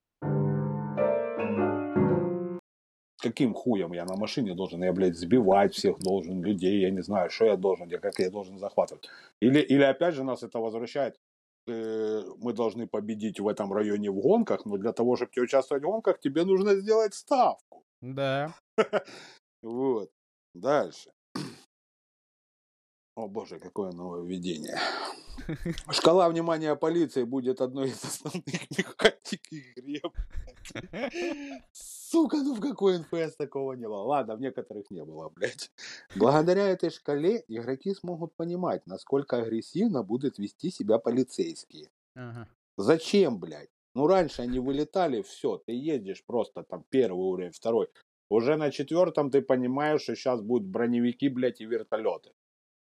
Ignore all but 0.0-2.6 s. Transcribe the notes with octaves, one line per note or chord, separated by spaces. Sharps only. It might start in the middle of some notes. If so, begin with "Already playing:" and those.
G#2 D3 E3 G3
A#3 A4 C5 D5 E5
G#2 A3 A#4 C#5 D#7 E7
D4 F#4 G#4 D#5 F5
B2 D#3 F#3 B3 C#4 D4
F3 F#3